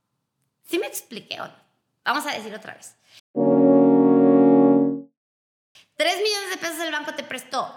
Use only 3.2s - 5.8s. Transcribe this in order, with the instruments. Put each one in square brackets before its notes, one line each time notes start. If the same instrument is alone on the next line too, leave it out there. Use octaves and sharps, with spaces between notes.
[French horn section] D3 F#3 A#3 C#4